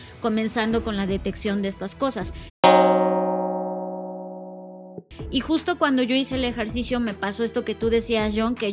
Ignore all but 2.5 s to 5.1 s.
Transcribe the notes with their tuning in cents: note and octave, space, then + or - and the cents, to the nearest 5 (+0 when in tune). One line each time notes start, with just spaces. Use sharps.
F#3 +0 C4 +45 D#4 +0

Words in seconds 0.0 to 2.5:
Comenzando con la detección de estas cosas.